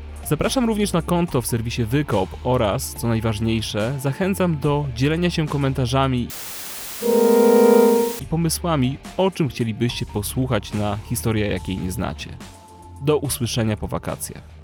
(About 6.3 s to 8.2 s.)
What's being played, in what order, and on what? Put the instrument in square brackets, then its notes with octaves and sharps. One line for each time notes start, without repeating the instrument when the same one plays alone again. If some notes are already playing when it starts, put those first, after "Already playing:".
[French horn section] G#3 A3 B3 A#4 B4